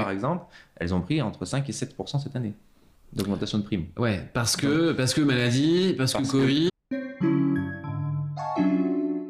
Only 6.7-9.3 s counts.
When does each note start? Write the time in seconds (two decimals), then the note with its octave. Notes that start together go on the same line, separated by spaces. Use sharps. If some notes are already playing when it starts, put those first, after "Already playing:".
6.91 C4 C#5 C7
7.20 D3 F#3 G3 C#4 E4
7.56 G2 G#6
7.84 G#2 D3
8.36 D#5 F5 F#5 G#5 A5 C#6
8.56 F#3 C#4 D4 F4 F#4 E5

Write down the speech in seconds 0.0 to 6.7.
par exemple, elles ont pris entre 5 et 7% cette année d'augmentation de primes. Ouais, parce que parce que maladie, parce, Parce que Covid.